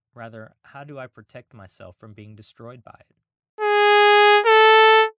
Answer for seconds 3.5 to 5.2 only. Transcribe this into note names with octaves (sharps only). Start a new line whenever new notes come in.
G#4
A4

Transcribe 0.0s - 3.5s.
Rather, how do I protect myself from being destroyed by it?